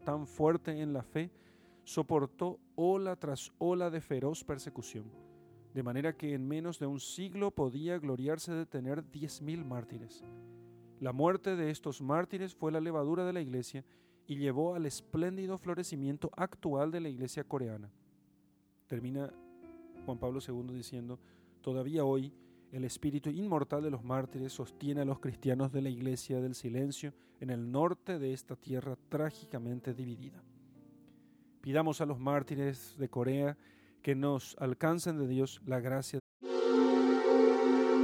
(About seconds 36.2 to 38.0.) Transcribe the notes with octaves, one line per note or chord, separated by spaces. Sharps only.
C4 F#4 G4 A4 A#4